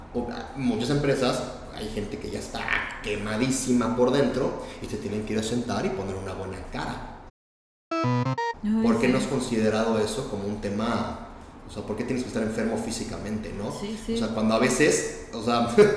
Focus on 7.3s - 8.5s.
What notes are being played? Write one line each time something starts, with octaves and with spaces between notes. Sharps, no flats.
E4
B2
C3
A#4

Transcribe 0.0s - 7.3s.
O- Muchas empresas hay gente que ya está quemadísima por dentro y se tienen que ir a sentar y poner una buena cara.